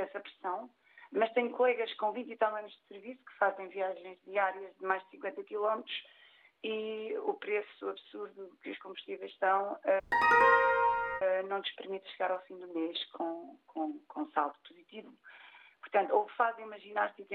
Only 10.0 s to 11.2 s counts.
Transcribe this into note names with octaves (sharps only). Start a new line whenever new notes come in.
A#5
D#6
A#4
C5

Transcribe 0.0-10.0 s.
essa pressão, mas tenho colegas com 20 e tal anos de serviço que fazem viagens diárias de mais de 50 quilómetros e o preço absurdo que os combustíveis estão